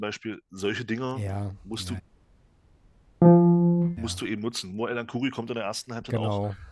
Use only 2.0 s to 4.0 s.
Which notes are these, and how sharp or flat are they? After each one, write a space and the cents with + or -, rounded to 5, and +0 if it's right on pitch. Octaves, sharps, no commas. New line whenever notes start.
F3 -20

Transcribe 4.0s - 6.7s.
musst du eben nutzen. Moel Ankuri kommt in der ersten Halbzeit auch Genau.